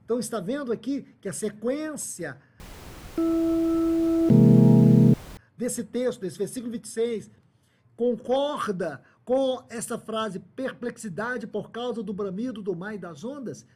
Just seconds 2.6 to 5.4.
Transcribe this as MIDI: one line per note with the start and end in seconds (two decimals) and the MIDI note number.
3.18 4.29 64
4.30 5.13 48
4.30 5.13 52
4.30 5.13 56
4.30 5.13 58